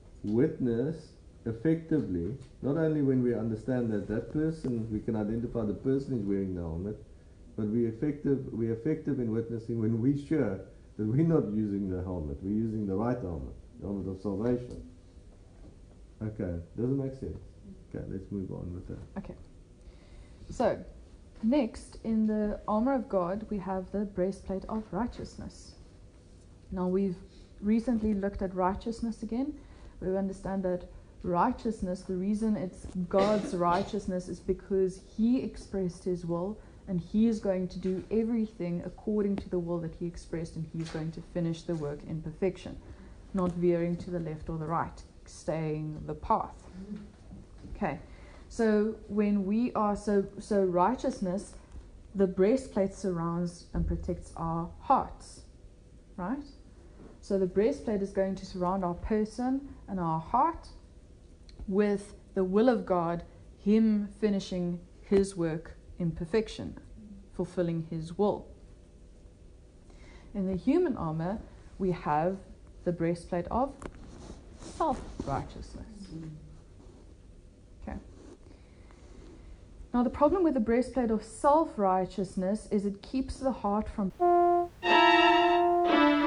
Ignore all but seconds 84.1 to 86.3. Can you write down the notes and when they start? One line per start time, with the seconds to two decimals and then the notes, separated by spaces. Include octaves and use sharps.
84.21 F4
84.85 E4 F4 A5 A#5
85.86 D4 E4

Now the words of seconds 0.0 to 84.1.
witness effectively, not only when we understand that that person, we can identify the person is wearing the helmet, but we effective we're effective in witnessing when we're sure that we're not using the helmet, we're using the right helmet, of salvation. Okay, does it make sense? Okay, let's move on with that. Okay. So, next in the armor of God, we have the breastplate of righteousness. Now, we've recently looked at righteousness again. We understand that righteousness, the reason it's God's righteousness is because He expressed His will and He is going to do everything according to the will that He expressed and He's going to finish the work in perfection, not veering to the left or the right, staying the path. Okay, so when we are so, so righteousness, the breastplate surrounds and protects our hearts, right? So the breastplate is going to surround our person and our heart with the will of God, Him finishing His work in perfection, fulfilling His will. In the human armor, we have the breastplate of self righteousness. Okay. Now, the problem with the breastplate of self righteousness is it keeps the heart from